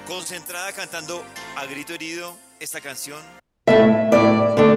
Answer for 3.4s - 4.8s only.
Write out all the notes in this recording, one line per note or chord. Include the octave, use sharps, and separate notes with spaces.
A2 A3 E4 E5
A2 A3 E4 D5
D3 A3 D4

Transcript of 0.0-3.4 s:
Concentrada cantando a grito herido esta canción